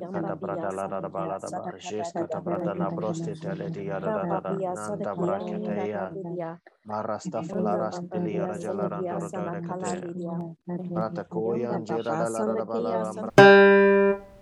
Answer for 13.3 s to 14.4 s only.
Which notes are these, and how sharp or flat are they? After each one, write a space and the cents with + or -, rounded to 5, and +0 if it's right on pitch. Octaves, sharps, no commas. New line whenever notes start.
G3 +20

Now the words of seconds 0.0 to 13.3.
cata brada la la ba la da ba jes cata brada la broste te le di ara da da da ya. Jera la la la ba la